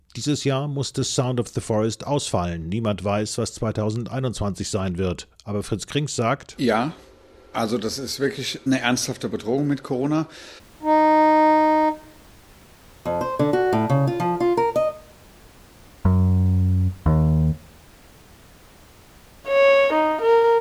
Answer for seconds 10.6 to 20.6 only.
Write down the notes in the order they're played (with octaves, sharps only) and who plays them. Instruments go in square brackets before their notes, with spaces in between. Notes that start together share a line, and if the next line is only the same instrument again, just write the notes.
[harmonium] D#4
[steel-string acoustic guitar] F2
C5
D3
F#4
A2
C#3
F4
F3
F4
A#4
D#5
[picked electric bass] F#2
D#2
[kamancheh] C#5
D#4
A#4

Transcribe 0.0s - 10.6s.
Dieses Jahr musste Sound of the Forest ausfallen. Niemand weiß, was 2021 sein wird. Aber Fritz Krings sagt: Ja, also das ist wirklich eine ernsthafte Bedrohung mit Corona.